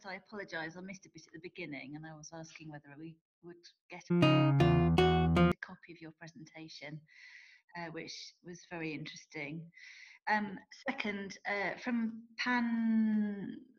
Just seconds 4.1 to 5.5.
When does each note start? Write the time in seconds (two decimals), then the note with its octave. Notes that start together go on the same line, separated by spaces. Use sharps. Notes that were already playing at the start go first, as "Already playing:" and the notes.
Already playing: F3
4.22 C#3 D#4
4.60 E2 F4
4.98 E2 F#4
5.37 F3